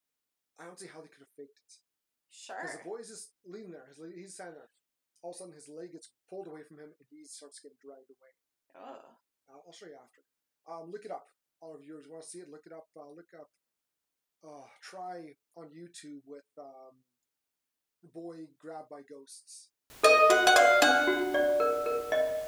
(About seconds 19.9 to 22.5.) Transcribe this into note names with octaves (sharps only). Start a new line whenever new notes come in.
A4 D#5
F#4 F#5
F#5
D5 F5
D4 F#5
F#4
D5
A#4
A#4
D#5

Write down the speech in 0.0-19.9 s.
I don't see how they could have faked it. Sure. Because the boy is just leaning there. His he's standing there. All of a sudden, his leg gets pulled away from him, and he starts getting dragged away. Oh. I'll, I'll show you after. Um, look it up. All our viewers want to see it. Look it up. Uh, look up. Uh, try on YouTube with um, the boy grabbed by ghosts.